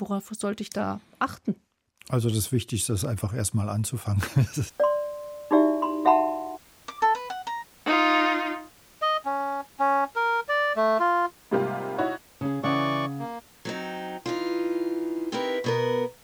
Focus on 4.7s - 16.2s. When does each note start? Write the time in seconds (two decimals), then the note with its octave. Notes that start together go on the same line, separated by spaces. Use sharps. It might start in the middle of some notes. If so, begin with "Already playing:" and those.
4.80 D5 C6
5.51 D#4 E4 F#4 G4 D5 E5
5.82 B5 C6
6.05 F#4 E5 F#5 A5 B5 C6
6.88 D6
7.02 A4
7.15 B4
7.30 F#5
7.47 A#5
7.86 D#4 F4
9.02 D#5
9.25 C#4
9.79 C#4
10.16 A#4
10.49 D5
10.76 A3
11.00 F4
11.51 G#2 C3 G3 A#3 F4 G4
11.98 D#4 E4 F#4 C#5
12.41 C#3 G#4
12.63 C#3 E3 D5 F#5 C#6
13.19 A#3
13.65 F#3 C4 D#4
14.26 E3 D#4 F4
15.32 C4 D#4 E4 G4 A#4 B4
15.64 B2 B3 A#4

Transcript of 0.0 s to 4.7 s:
Worauf sollte ich da achten? Also das Wichtigste ist einfach erstmal anzufangen.